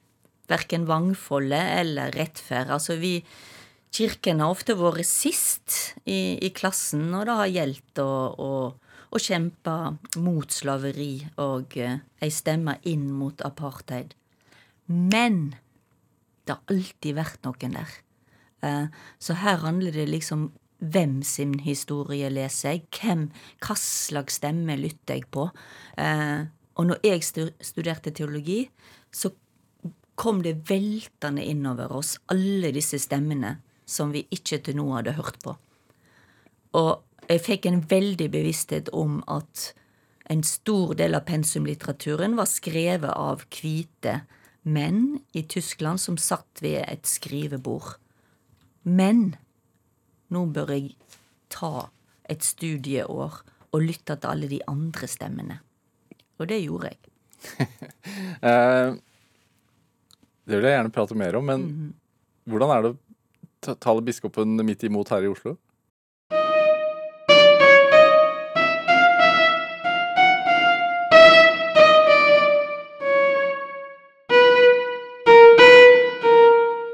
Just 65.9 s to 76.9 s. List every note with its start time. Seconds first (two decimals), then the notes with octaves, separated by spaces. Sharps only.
66.33 D#5
67.29 D5
67.60 C#5
67.92 D#5
68.56 E5
68.88 F5
69.20 E5
69.84 F5
70.17 F#5
70.47 F5
71.12 E5
71.76 D#5
72.08 D5
73.03 C#5
74.31 B4
75.27 A#4
75.58 B4
76.22 A#4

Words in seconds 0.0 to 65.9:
Verken vangfolde eller rettferd. Altså vi Kirken har ofte vært sist i, i klassen når det har gjeldt å, å, å kjempe mot slaveri og eh, ei stemme inn mot apartheid. Men det har alltid vært noen der. Eh, så her handler det liksom hvem sin historie leser jeg, hvem, hva slags stemme lytter jeg på. Eh, og når jeg studerte teologi, så kom det veltende innover oss, alle disse stemmene som vi ikke til nå hadde hørt på. Og jeg fikk en veldig bevissthet om at en stor del av pensumlitteraturen var skrevet av hvite menn i Tyskland som satt ved et skrivebord. Men nå bør jeg ta et studieår og lytte til alle de andre stemmene. Og det gjorde jeg. Det vil jeg gjerne prate mer om, men hvordan er det å ta- tale biskopen midt imot her i Oslo?